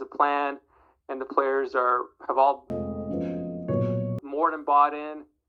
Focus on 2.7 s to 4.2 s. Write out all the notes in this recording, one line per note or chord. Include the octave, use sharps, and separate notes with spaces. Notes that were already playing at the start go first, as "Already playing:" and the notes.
Already playing: F1 F2 F3 G#3 D#5
F#2 F3 B3
B1 A#2 F#3 B3 C#5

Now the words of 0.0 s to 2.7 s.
a plan, and the players are have all